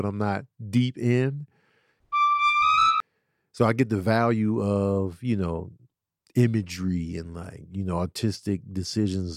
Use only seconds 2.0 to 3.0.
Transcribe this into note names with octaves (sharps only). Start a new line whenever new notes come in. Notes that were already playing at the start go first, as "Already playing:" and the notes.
D6
D6
D#6
E6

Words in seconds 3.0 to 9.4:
So I get the value of, you know, imagery and like, you know, artistic decisions and